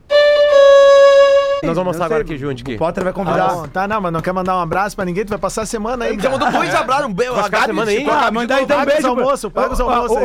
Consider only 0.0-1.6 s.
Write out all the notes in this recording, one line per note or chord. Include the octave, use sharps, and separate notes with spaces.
D5
C#5